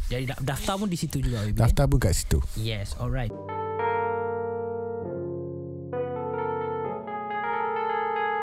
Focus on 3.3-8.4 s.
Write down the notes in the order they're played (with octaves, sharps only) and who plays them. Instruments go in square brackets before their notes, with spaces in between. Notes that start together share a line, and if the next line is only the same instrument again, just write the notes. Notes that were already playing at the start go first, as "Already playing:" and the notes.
Already playing: [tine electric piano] G2 D#3 G3
A4
A#3 A#4
F#2 C#3 F3
B3 B4
A4
A#4
A4
A4
B2 F#3 A3 G#4
G#4
G#4
A#4
A4
A4
G#4
G#4